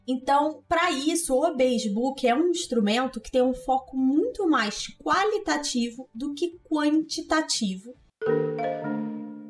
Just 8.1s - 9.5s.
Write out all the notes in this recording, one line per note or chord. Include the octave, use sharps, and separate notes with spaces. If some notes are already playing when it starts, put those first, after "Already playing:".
A4
D#3 A#3 D4 G4 A#4
F5
C5 D#5
D3 A3 D4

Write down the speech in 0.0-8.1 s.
Então, para isso, o Basebook é um instrumento que tem um foco muito mais qualitativo do que quantitativo